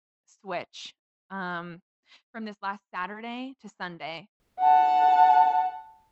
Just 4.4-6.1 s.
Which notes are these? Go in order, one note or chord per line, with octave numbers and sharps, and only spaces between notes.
F#5 A5